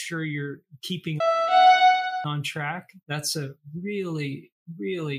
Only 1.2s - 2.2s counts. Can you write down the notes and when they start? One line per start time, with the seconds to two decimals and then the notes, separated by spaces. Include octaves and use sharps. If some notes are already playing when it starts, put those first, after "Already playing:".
Already playing: E5
1.50 F#5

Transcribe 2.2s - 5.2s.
on track. That's a really, really